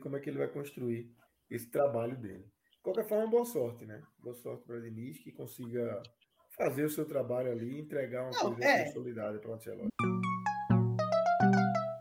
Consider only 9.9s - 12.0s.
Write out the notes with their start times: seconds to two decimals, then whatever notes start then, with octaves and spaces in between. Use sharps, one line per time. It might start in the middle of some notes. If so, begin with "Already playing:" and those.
9.99 A#2 F#3 D6
10.23 C#6
10.46 G#5
10.70 A#2 F#3
10.99 D#5
11.12 E5
11.26 F5
11.40 B2 G3 F#5
11.53 F#5
11.57 F5
11.75 E5